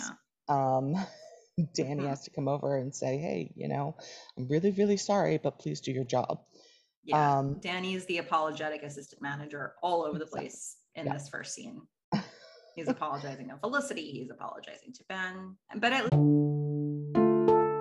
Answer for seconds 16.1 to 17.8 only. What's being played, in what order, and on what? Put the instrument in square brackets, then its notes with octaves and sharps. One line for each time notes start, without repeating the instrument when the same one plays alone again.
[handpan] D3
[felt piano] A3 F4
[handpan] A4